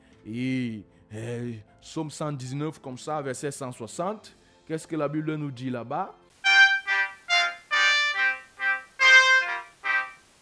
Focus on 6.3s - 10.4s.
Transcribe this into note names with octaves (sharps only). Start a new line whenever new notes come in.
A#3 F4 G5
G3 D4 G4
G#3 C4 F4 F5
G#3 D#4 G4 D5
C4 G4
C4 G4
A#3 D#4 G4 C5
G3 A#3 F4
C4 D#4 G4